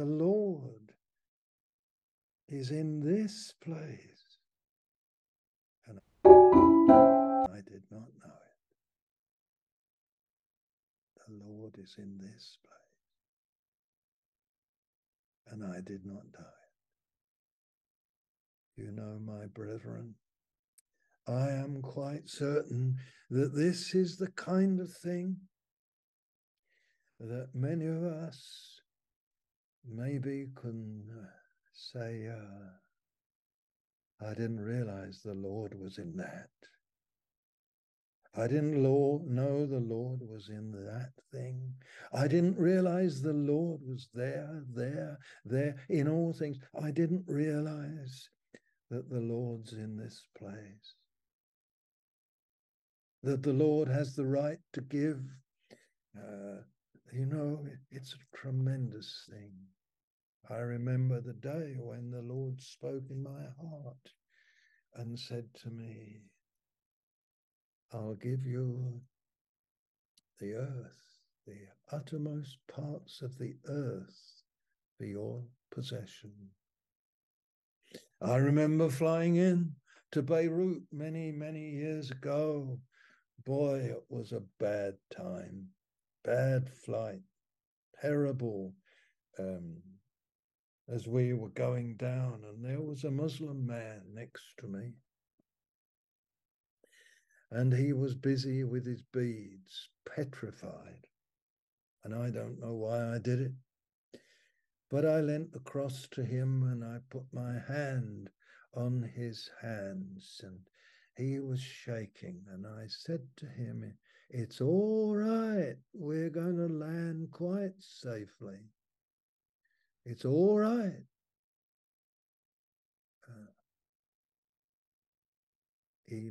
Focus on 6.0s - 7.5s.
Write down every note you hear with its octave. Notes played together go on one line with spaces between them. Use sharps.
F#4 G4 D5 G#5
C#4 E4 B5
C#4 C5 E5 G5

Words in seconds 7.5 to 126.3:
I did not know it. The Lord is in this place. And I did not die. You know, my brethren, I am quite certain that this is the kind of thing that many of us maybe can uh, say, uh, I didn't realize the Lord was in that. I didn't know the Lord was in that thing. I didn't realize the Lord was there, there, there in all things. I didn't realize that the Lord's in this place that the Lord has the right to give. Uh, you know, it's a tremendous thing. I remember the day when the Lord spoke in my heart and said to me, I'll give you the earth, the uttermost parts of the earth for your possession. I remember flying in to Beirut many, many years ago boy, it was a bad time, bad flight, terrible. Um, as we were going down, and there was a Muslim man next to me. And he was busy with his beads, petrified. And I don't know why I did it. But I leant across to him and I put my hand on his hands and he was shaking. And I said to him, It's all right. We're going to land quite safely. It's all right. He